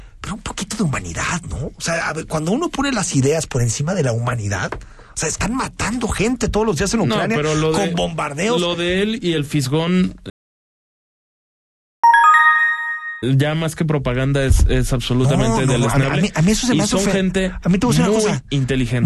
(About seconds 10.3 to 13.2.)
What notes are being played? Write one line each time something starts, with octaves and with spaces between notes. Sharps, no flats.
A#5
G#6
D#6
A#6